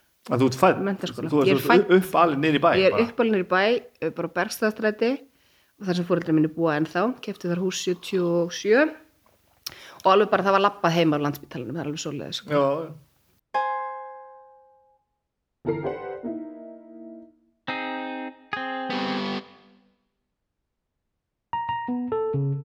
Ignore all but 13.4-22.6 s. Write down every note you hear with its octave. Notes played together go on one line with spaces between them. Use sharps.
C5 G#5
G1 E3 A4 A#4 A#5 C7
G4 A4 B4 C5 D5 F#5
A#3 D#4 E4
C4 D#4 G#4
C4 G#4
G3 B3
A#5
A#5
B3
A4
C#3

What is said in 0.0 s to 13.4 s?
að þú ert fætt, Menntaskóla. þú er ert fædd- upp alveg niður í bæ ég er uppalinn í bæ, bara á Bergstaðastræti og þar sem fóreldrar minni búa ennþá. Kefti þar hús 77 og alveg bara það var lappað heima á landsbytalanum, það er alveg svoleiðis sko.